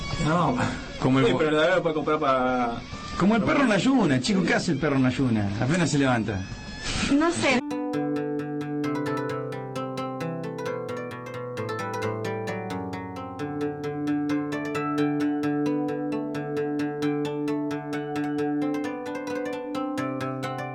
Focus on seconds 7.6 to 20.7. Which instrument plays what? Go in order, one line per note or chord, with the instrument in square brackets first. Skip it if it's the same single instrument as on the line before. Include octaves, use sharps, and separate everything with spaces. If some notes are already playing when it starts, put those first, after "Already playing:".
Already playing: [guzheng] D4
B3
D3
D3
D3
D3
C3 C5
B4
C3 A4
B4
C3
G3
C4
C4
E3
A3
B4
B2 C5
B2
D5
B2
C5
B2
A2 C5
A4
G3 B4
B4
A2 C5
G3 D5
F#3 D5
F#2
F#3
C4
D3
D3
D3
D3
D3 C5
A3 D5
D5
D3 E5
D3 G5
D3 F#5
D3
B3
D3
A3
D3
D3
D3
D3 G5
D4
A3
D3
D3 F#5
D3
F#5
D3
C4
C5
B3 D5
D4 B4
C5
B3 B4
C5
D5
D4
C4
C3 D5
C3
C4 F#5
D5